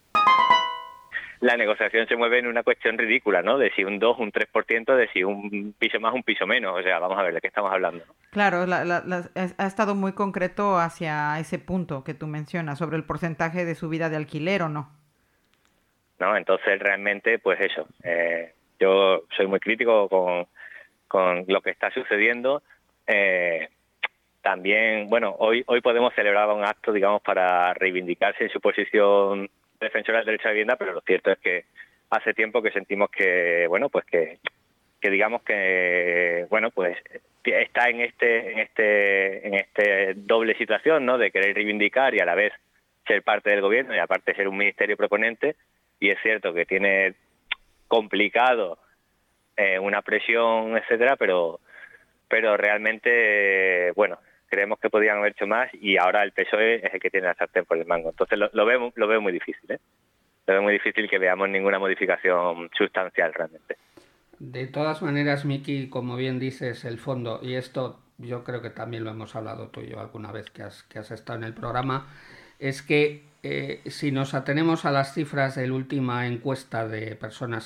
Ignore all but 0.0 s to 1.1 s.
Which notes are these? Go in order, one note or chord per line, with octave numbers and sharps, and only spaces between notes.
D#6
C6
B5
B5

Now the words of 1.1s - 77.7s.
la negociación se mueve en una cuestión ridícula, ¿no? De si un 2, un 3%, de si un piso más, un piso menos. O sea, vamos a ver de qué estamos hablando. Claro, la- la- la- ha ha estado muy concreto hacia ese punto que tú mencionas, sobre el porcentaje de subida de alquiler o no. ¿no? Entonces realmente, pues eso, eh, yo soy muy crítico con, con lo que está sucediendo. Eh, también, bueno, hoy hoy podemos celebrar un acto, digamos, para reivindicarse en su posición defensora del derecho a la vivienda, pero lo cierto es que hace tiempo que sentimos que, bueno, pues que, que digamos que, bueno, pues está en este en este en este doble situación, ¿no? De querer reivindicar y a la vez ser parte del gobierno y aparte ser un ministerio proponente y es cierto que tiene complicado eh, una presión, etcétera, pero pero realmente, bueno, creemos que podían haber hecho más y ahora el PSOE es el que tiene la sartén por el mango. Entonces lo, lo veo lo veo muy difícil, ¿eh? Lo veo muy difícil que veamos ninguna modificación sustancial realmente. De todas maneras, Miki, como bien dices, el fondo, y esto yo creo que también lo hemos hablado tú y yo alguna vez que has, que has estado en el programa, es que eh, si nos atenemos a las cifras de la última encuesta de personas